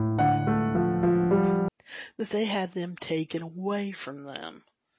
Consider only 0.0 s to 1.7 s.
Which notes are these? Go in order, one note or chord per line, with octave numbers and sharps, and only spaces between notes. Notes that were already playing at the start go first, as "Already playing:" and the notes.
Already playing: A2
D3 F#5
A3
F3
F3
G3